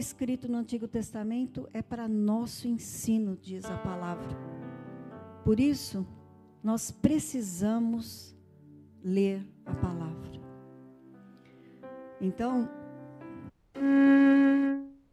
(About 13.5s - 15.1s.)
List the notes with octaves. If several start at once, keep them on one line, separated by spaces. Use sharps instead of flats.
C#4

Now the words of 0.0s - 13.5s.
escrito no Antigo Testamento é para nosso ensino, diz a palavra. Por isso, nós precisamos ler a palavra. Então,